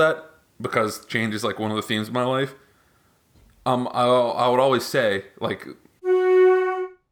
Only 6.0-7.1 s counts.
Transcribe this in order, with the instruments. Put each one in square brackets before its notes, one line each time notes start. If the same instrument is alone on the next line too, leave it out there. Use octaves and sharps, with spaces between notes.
[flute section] F#4